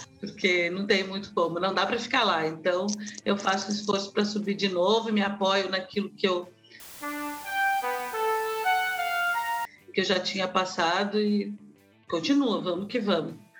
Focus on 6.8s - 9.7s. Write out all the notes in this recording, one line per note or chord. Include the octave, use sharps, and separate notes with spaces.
D4
G5
B3
A4
F#5
F5
A#5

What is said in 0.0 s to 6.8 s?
porque não tem muito como, não dá para ficar lá. Então, eu faço esforço para subir de novo, me apoio naquilo que eu,